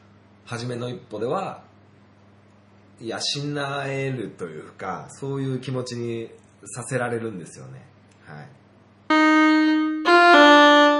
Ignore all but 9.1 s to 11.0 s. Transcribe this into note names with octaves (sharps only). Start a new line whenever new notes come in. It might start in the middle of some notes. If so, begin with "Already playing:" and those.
Already playing: D#4
F4
D4